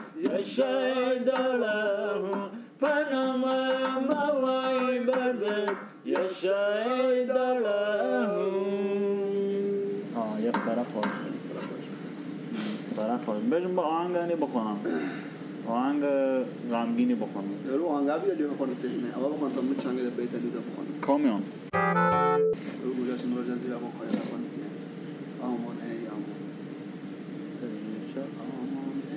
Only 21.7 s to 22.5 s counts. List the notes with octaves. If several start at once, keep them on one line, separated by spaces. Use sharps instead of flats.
F3 G3 G4 G#4
A#2 A4 B4
D3 F#4